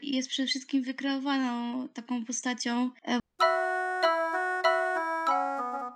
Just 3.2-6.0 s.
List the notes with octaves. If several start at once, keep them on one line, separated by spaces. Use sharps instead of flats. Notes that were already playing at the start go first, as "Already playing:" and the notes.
F#4 E5 B5 E6
E4 E5 B5 E6
F#4
F#4 E5 B5 E6
E4
C#4 F#5 B5 E6
B3
C#4
B3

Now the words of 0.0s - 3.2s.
jest przede wszystkim wykreowaną taką postacią, e,